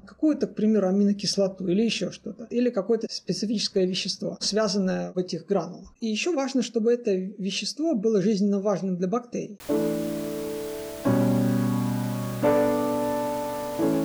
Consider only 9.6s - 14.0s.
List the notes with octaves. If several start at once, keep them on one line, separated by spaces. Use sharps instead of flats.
E3 A3 D4
B2 G3 C#4
B3 D4 A4 D5
E3 A3 C#4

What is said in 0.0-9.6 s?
Какую-то, к примеру, аминокислоту или еще что-то. Или какое-то специфическое вещество, связанное в этих гранулах. И еще важно, чтобы это вещество было жизненно важным для бактерий.